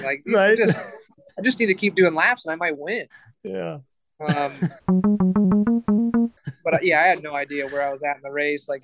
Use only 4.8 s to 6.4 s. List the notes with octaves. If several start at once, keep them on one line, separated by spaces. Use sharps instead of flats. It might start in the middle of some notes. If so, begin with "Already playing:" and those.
F#3
G#3
F#3
G#3
F#3
G#3
A#3
G#3
A#3
A#3